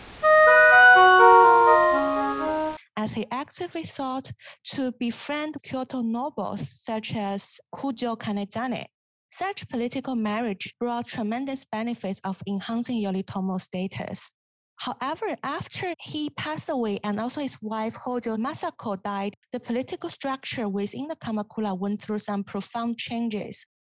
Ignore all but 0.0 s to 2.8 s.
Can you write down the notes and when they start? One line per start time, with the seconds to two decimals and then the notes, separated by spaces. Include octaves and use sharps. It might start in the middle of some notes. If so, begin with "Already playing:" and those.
0.23 D#5
0.47 B4
0.72 F#5
0.96 F#4
1.19 A#4
1.43 F4
1.67 D#5
1.92 C#4
2.16 G#4
2.39 D#4